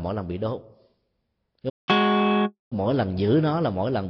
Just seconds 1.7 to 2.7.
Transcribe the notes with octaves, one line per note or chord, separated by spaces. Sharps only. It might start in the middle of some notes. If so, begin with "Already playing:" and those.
G#3 F#4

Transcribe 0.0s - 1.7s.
mỗi lần bị đốt. Cứ